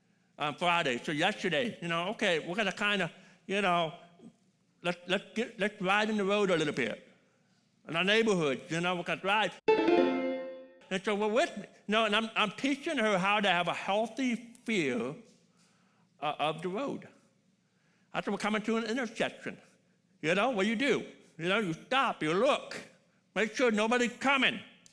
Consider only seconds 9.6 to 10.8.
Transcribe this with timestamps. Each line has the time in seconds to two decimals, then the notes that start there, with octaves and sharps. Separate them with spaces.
9.68 A4
9.78 E4
9.88 F4
9.97 C4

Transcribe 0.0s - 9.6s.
on Friday. So yesterday, you know, okay, we're going to kind of, you know, let's, let's, get, let's ride in the road a little bit. In our neighborhood, you know, can ride.